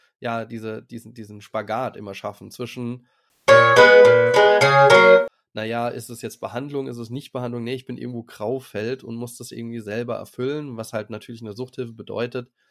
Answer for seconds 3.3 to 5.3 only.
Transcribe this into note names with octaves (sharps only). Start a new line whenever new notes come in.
A#2 C#5
G#3 B3 B4
A#2
G#3 B3
C#3 G#4
F#3 A#3 A#4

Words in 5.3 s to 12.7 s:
naja, ist es jetzt Behandlung, ist es nicht Behandlung? Nee, ich bin irgendwo Graufeld und muss das irgendwie selber erfüllen, was halt natürlich eine Suchthilfe bedeutet,